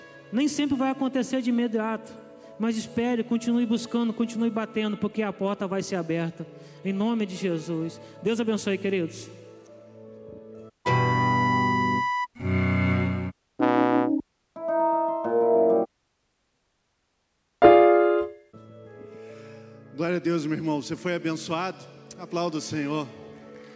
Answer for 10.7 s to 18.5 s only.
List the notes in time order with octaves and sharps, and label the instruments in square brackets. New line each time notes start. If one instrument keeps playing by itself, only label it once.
[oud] E2 G2 B2 [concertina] B5
[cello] F#2 B2
[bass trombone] B2 [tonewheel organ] C#4 D#4
[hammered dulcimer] E4
D#4
A5
E5
C6
A#2
E4
F#2
G3
[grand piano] F4 G#4 D5 F5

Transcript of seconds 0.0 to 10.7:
nem sempre vai acontecer de imediato. Mas espere, continue buscando, continue batendo, porque a porta vai ser aberta. Em nome de Jesus. Deus abençoe, queridos.